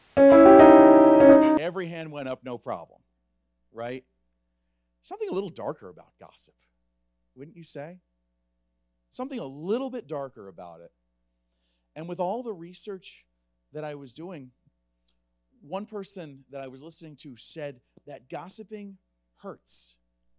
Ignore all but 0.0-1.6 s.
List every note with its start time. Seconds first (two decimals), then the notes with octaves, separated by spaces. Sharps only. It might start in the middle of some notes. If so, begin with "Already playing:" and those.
0.17 C#4
0.32 E4
0.45 G4
0.59 D#4
1.20 C#4
1.29 D#4